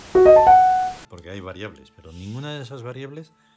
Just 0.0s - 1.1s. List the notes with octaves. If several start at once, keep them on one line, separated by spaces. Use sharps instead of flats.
F#4
D#5
A5
F#5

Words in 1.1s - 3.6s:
Porque hay variables, pero ninguna de esas variables